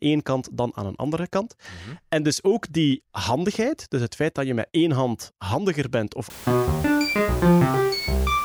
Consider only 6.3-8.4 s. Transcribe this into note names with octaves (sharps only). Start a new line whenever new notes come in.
B2
D#2
D4
D7
G#3
B1
F3
C3
G4
C#7
C2
D6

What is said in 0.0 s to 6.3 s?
één kant dan aan een andere kant. En dus ook die handigheid, dus het feit dat je met één hand handiger bent, of